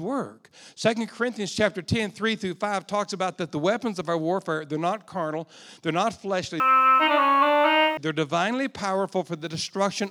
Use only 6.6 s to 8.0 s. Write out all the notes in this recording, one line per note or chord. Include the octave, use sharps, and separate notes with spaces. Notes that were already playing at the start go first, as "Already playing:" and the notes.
Already playing: C4
D#4
D4
C#4
D4
D#4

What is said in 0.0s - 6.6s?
work. Second Corinthians chapter 10, 3 through 5 talks about that the weapons of our warfare, they're not carnal, they're not fleshly,